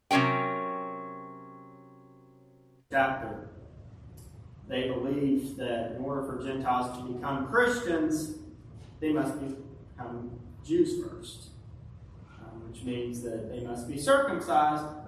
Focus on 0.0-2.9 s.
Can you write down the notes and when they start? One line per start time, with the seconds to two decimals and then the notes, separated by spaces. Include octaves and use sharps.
0.11 C3 F#3 C#4 A#4 G5